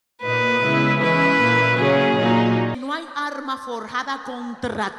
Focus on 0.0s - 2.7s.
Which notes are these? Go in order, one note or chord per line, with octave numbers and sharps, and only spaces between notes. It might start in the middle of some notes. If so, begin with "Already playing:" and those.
A#2 A#3 D#4 B4
C#3 G#3 B3 E4
E3 G#3 C#4 E4 B4
A#2 A#3 E4
C#3 F#3 A#3 C#4 G#4
A#2 F#3 A#3 D#4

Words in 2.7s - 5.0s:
no hay arma forjada contra